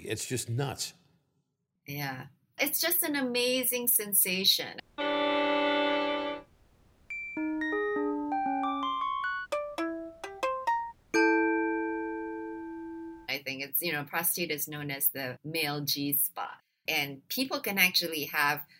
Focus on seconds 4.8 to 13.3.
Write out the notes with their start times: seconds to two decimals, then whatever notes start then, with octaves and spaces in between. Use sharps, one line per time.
4.99 E3 G3 C#4 D4
7.10 D7
7.37 D#4
7.61 A#6
7.72 G#4
7.96 D4
8.32 G5
8.46 C#4
8.63 D6
8.83 C6
9.01 C#6
9.24 F#6
9.52 D5
9.78 E4
10.24 G4
10.43 C5
10.67 A#5
11.14 E4 A4 A5 G6 D7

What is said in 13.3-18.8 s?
I think it's, you know, prostate is known as the male G spot. And people can actually have